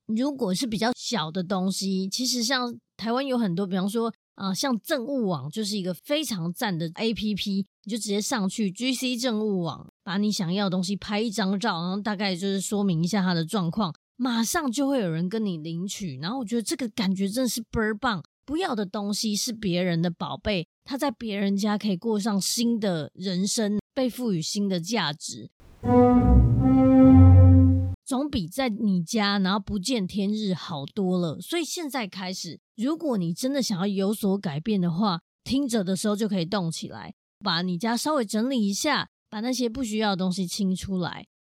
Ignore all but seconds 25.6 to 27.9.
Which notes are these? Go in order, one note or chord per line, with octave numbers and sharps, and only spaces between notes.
B3
C2 A#2
C4
F#2 C#3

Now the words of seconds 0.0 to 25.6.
如果是比较小的东西，其实像台湾有很多，比方说啊、像政务网就是一个非常赞的 APP，你就直接上去 GC 政务网，把你想要的东西拍一张照，然后大概就是说明一下它的状况，马上就会有人跟你领取。然后我觉得这个感觉真的是倍儿棒。不要的东西是别人的宝贝，他在别人家可以过上新的人生，被赋予新的价值。